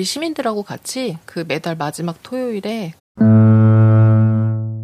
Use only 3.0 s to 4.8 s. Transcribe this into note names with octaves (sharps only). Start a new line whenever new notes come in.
A2 A3